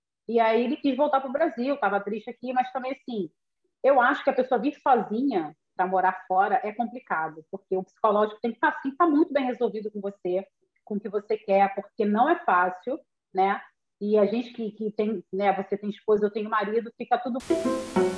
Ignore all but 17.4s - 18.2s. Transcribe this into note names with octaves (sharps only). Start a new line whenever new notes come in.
E4
C4
F#3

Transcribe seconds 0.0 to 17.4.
E aí ele quis voltar para o Brasil, estava triste aqui, mas também assim, eu acho que a pessoa vir sozinha para morar fora é complicado, porque o psicológico tem que estar tá, assim, tá muito bem resolvido com você, com o que você quer, porque não é fácil, né? E a gente que, que tem, né, você tem esposa, eu tenho marido, fica tudo